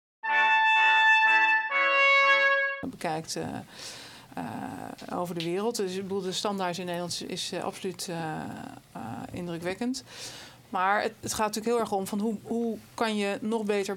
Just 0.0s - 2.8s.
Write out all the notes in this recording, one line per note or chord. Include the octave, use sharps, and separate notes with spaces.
A3 D4 F#4 A5
G#3 C#4 F#4
A3 E4
B3 E4 C#5
A3 E4